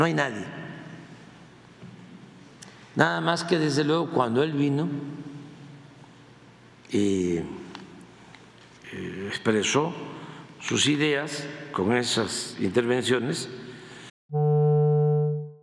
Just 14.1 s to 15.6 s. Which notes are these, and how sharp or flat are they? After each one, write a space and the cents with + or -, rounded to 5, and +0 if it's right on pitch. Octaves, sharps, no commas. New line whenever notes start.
D3 +25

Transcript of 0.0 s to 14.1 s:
hay nadie. Nada más que desde luego cuando él vino y eh, expresó sus ideas con esas intervenciones,